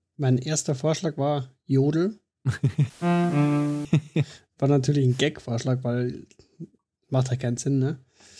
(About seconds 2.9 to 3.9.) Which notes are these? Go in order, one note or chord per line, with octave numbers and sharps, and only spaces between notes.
F3
D3